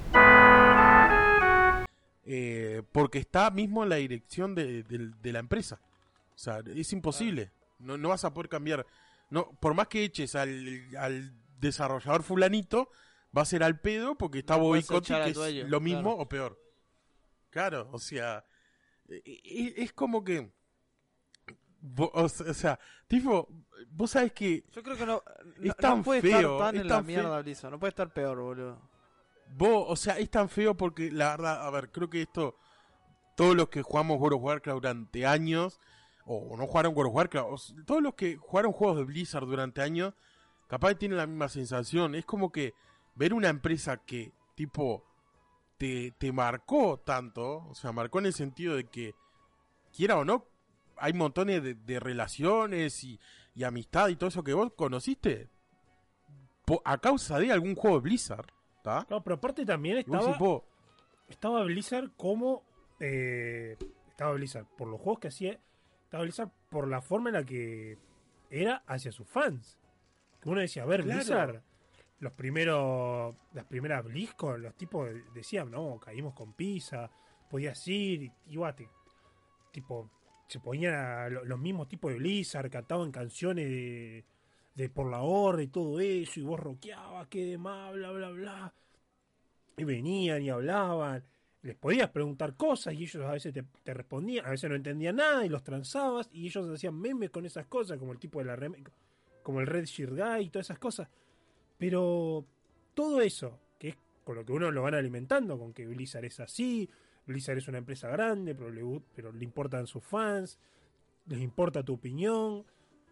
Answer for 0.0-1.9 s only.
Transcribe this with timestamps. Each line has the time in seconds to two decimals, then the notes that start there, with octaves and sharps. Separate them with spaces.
0.14 A2 G#3 B3 B4 B5
0.77 A4 A5
1.09 G#4 G#5
1.41 F#4 F#5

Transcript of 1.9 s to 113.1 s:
Eh, porque está mismo en la dirección de, de- de la empresa. O sea, es imposible. No, no vas a poder cambiar. No, por más que eches al, al desarrollador fulanito, va a ser al pedo porque está No Bobby Kotick, que es lo mismo claro. o peor. Claro, o sea, e- e- es, como que... O sea, tipo, vos sabes que Yo creo que no, no, Es tan no puede feo, estar tan es en la mierda. Blizzard, no puede estar peor, boludo. Vos, o sea, es tan feo porque la verdad, a ver, creo que esto, todos los que jugamos World of Warcraft durante años, o no jugaron World of Warcraft, todos los que jugaron juegos de Blizzard durante años, capaz tienen la misma sensación. Es como que ver una empresa que, tipo, te, te marcó tanto, o sea, marcó en el sentido de que, quiera o no, hay montones de, relaciones y, y amistad y todo eso que vos conociste a causa de algún juego de Blizzard, ¿está? No, pero aparte también estaba, estaba Blizzard como. eh, estaba Blizzard por los juegos que hacía. Estaba Blizzard por la forma en la que era hacia sus fans. Uno decía, a ver, Claro. Blizzard. Los primeros. Las primeras BlizzCon, los tipos decían, no, caímos con pizza. Podías ir, y iba, te- tipo. Se ponían a lo- los mismos tipos de Blizzard, cantaban canciones de, de por la horda y todo eso, y vos rockeabas, que demás, bla, bla, bla y venían y hablaban. Les podías preguntar cosas y ellos a veces te, respondían, a veces no entendían nada y los transabas y ellos hacían memes con esas cosas, como el tipo de la como el Red Shirt Guy y todas esas cosas. Pero todo eso, que es con lo que uno lo van alimentando, con que Blizzard es así, Blizzard es una empresa grande, pero le, pero le importan sus fans, les importa tu opinión.